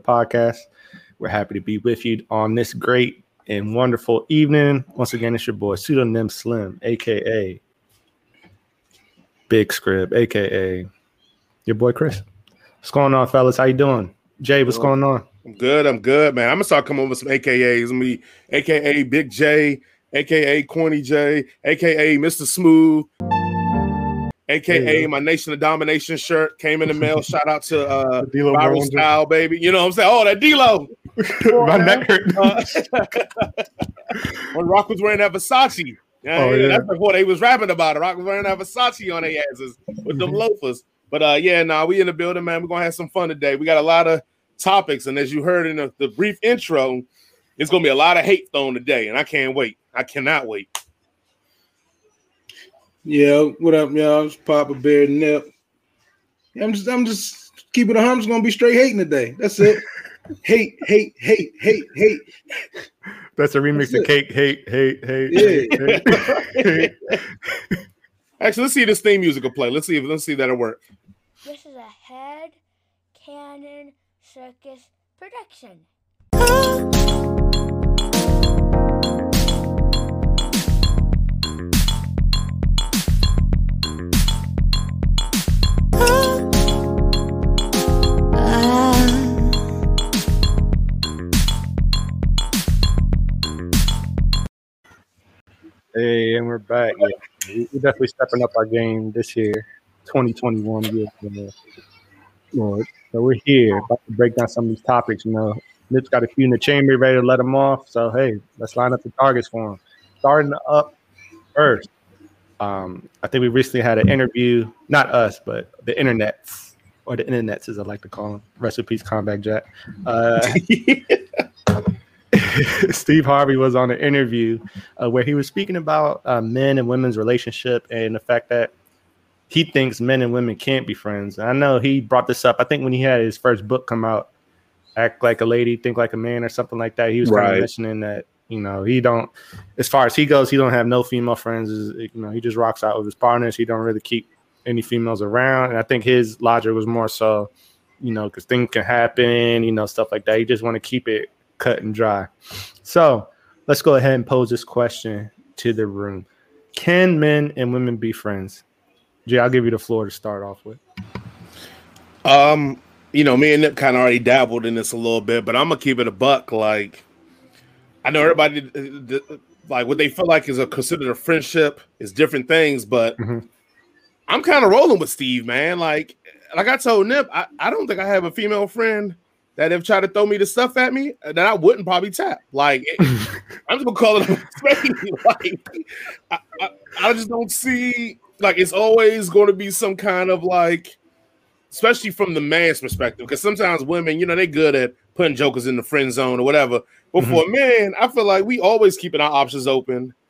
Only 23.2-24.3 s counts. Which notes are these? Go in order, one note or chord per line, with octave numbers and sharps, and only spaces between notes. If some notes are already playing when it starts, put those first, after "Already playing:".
Already playing: G2 F3 A#3
A5
D#2 D3 G3 A#3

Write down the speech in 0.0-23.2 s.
podcast. We're happy to be with you on this great and wonderful evening. Once again, it's your boy Pseudonym Slim, aka Big Scrib, aka your boy Chris. What's going on, fellas? How you doing? Jay, what's going on? I'm good. I'm good, man. I'm gonna start coming up with some AKAs. Me, AKA Big J, AKA Corny J, AKA Mr. Smooth,